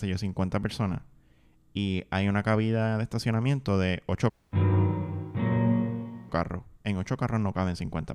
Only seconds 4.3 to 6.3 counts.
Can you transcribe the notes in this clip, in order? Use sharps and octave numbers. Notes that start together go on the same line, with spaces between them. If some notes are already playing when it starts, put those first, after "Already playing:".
G2 D#3 F#3
A#2 F#3 A#3